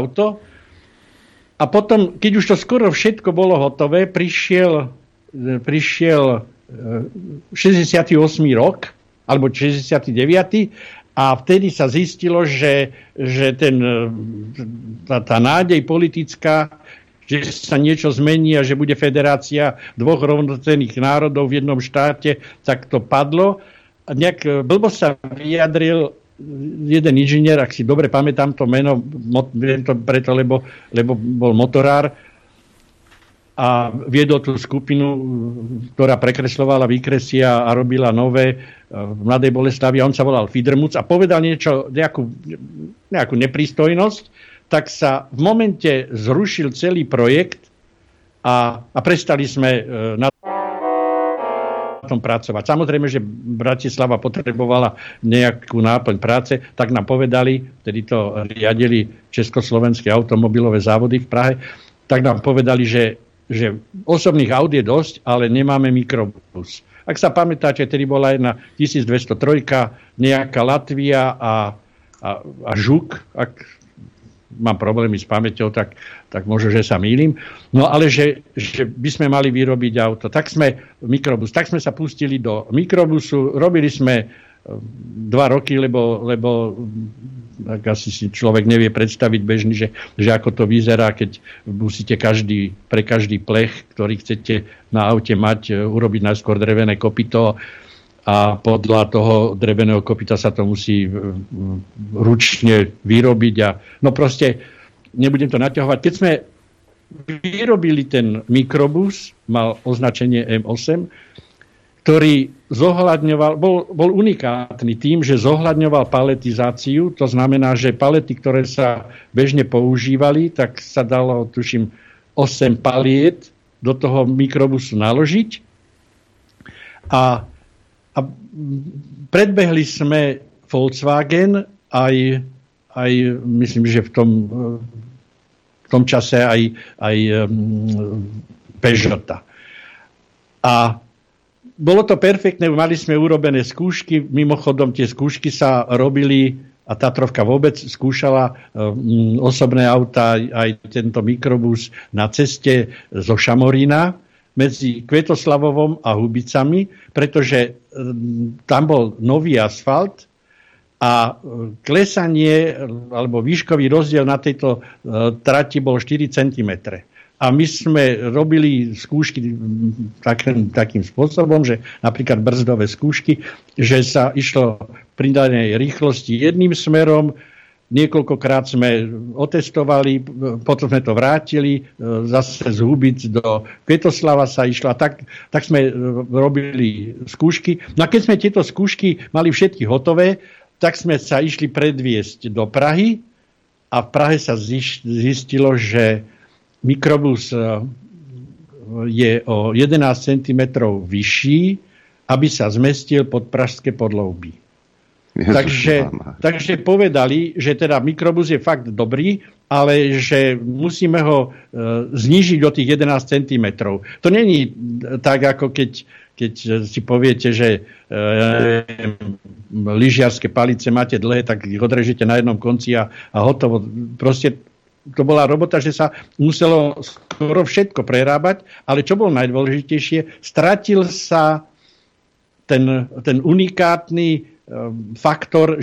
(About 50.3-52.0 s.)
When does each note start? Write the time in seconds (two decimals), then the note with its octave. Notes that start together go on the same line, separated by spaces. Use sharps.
50.44 G#2 F#3 G3
50.80 D#4 E4 F#4 B4 C5
51.37 B2 A3 A#3 C4 C#4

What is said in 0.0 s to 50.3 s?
auto. A potom, keď už to skoro všetko bolo hotové, prišiel, e, prišiel 68. E, rok, alebo 69. A vtedy sa zistilo, že, že ten, e, tá, tá nádej politická, že sa niečo zmení a že bude federácia dvoch rovnocenných národov v jednom štáte, tak to padlo. Nejak blbo sa vyjadril jeden inžinier, ak si dobre pamätám to meno, viem to preto, lebo, lebo bol motorár a viedol tú skupinu, ktorá prekreslovala výkresy a, robila nové v Mladej Boleslavi a on sa volal Fidermuc a povedal niečo, nejakú, nejakú neprístojnosť, tak sa v momente zrušil celý projekt a, a prestali sme e, na